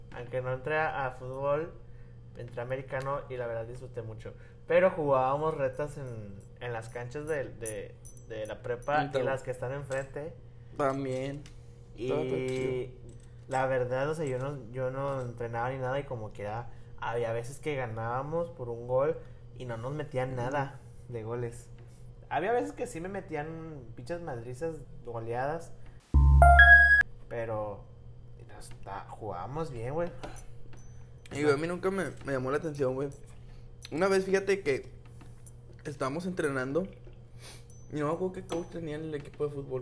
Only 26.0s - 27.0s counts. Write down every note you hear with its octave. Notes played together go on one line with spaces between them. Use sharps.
C#2
F5
G#6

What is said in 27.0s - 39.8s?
pero Está, jugábamos bien, güey. Y güey, a mí nunca me, me llamó la atención, güey. Una vez, fíjate que estábamos entrenando. Y no me acuerdo qué coach tenía en el equipo de fútbol.